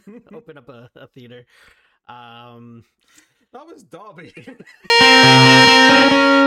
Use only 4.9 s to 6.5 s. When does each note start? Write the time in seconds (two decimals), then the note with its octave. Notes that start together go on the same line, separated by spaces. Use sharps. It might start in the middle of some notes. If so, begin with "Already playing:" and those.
Already playing: A#4
5.01 C4
5.23 C3
5.45 C4
5.67 C4
5.89 C#4
6.11 C#4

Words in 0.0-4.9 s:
open up a, a theater. Um, That was Dolby.